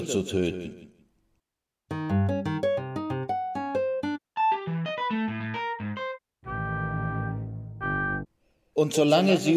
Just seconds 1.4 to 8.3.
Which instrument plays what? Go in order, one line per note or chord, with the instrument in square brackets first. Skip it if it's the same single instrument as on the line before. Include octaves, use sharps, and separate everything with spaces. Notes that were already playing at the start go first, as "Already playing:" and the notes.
[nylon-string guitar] D#3
G2
C#4
D#3
C#5
C3
D#4
C3
F#5
C#4
C5
D4
[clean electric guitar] A5
G4
E3
D#5
B4
A3
A2
A2
A#4
G#2
C5
[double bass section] A1 D#3 [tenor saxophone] G4
[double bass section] G1 [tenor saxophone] G4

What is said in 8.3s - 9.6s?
Und solange sie